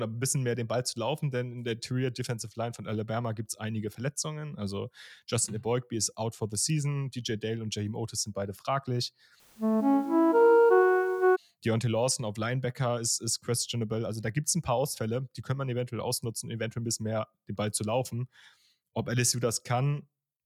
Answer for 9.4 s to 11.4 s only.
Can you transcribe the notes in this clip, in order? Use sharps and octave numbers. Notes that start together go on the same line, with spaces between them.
A3
C#4
E4
A#4
F#4
F#4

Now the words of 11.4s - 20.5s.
Deontay Lawson auf Linebacker ist, ist questionable. Also da gibt es ein paar Ausfälle, die können man eventuell ausnutzen, eventuell ein bisschen mehr den Ball zu laufen. Ob LSU das kann,